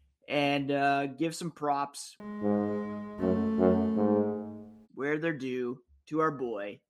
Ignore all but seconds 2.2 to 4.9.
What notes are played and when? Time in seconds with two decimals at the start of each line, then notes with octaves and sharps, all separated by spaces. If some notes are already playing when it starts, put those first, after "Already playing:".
Already playing: G#3
2.42 G#2
3.19 F#2 A3
3.58 F#2
3.96 G#2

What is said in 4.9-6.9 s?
where they're due to our boy,